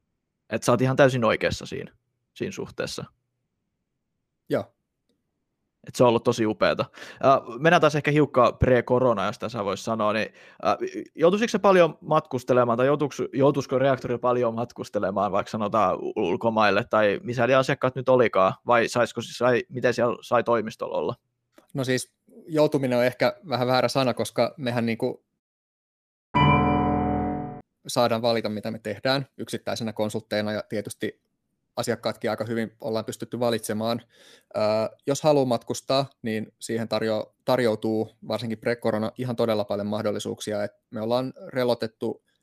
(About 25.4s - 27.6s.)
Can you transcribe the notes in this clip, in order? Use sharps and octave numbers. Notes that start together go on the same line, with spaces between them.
E1 D3 B5 D7 F#7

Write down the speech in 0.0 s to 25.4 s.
Että sä oot ihan täysin oikeassa siinä, siinä suhteessa. Joo. Et se on ollut tosi upeata. Uh, mennään taas ehkä hiukka pre-korona, jos tässä voisi sanoa, niin uh, joutuisiko se paljon matkustelemaan, tai joutuisiko reaktori paljon matkustelemaan, vaikka sanotaan ulkomaille, tai missä asiakkaat nyt olikaan, vai saisiko, sai, miten siellä sai toimistolla olla? No siis joutuminen on ehkä vähän väärä sana, koska mehän niin kuin